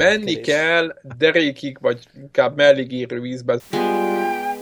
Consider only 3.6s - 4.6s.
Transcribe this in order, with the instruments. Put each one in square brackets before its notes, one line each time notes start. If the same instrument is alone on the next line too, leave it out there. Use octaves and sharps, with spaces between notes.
[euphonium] G3 [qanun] G#3 B3 [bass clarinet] F4 [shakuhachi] G5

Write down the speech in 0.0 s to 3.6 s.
Menni elkerés. kell derékig, vagy inkább mellig érő vízbe, ez